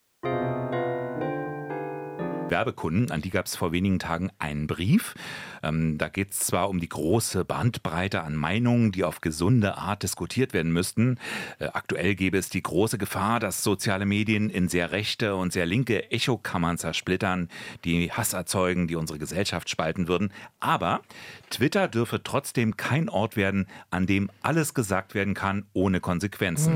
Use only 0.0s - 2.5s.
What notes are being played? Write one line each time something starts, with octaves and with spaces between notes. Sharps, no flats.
C3 F4 G#4 C5 F5
B2
C3
B3 F4 B4 F5
D#3
D3 F4 C5 G5
D3
D#4 G4 B4 F5 G#5
F3 C4 D#4 G#4 D5
D#3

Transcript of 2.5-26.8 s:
Werbekunden. An die gab es vor wenigen Tagen einen Brief. Ähm, da geht es zwar um die große Bandbreite an Meinungen, die auf gesunde Art diskutiert werden müssten. Äh, aktuell gäbe es die große Gefahr, dass soziale Medien in sehr rechte rechte und sehr linke Echokammern zersplittern, die Hass erzeugen, die unsere Gesellschaft spalten würden. Aber Twitter dürfe trotzdem kein Ort werden, an dem alles gesagt werden kann, ohne Konsequenzen.